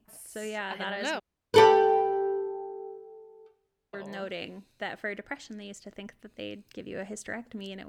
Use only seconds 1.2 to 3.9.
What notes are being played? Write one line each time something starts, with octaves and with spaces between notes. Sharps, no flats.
G4 A4 B4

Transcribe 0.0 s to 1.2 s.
So yeah, I that don't know.